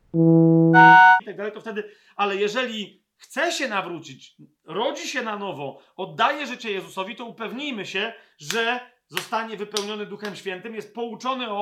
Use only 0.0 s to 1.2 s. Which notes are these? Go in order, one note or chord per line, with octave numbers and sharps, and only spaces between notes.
E3
F#5 A#5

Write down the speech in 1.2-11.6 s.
i tak dalej, to wtedy, ale jeżeli chce się nawrócić, rodzi się na nowo, oddaje życie Jezusowi, to upewnijmy się, że zostanie wypełniony Duchem Świętym, jest pouczony o